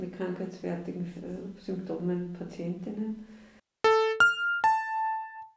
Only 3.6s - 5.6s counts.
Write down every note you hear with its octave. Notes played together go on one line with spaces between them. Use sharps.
A4
F6
A5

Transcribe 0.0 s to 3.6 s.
mit krankheitswertigen äh, Symptomen Patientinnen.